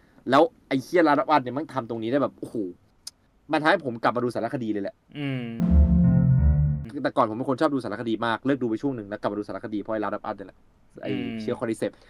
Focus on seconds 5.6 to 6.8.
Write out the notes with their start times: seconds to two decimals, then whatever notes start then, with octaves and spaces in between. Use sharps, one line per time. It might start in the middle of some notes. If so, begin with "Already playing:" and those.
Already playing: F3 A3
5.70 D2
6.04 C3
6.38 D2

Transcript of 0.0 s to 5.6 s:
แล้วไอ้เคียลาดวัดเนี่ยมันทำตรงนี้ได้แบบโอ้โหมันทำให้ผมกลับมาดูสารคดีเลยแหละอืม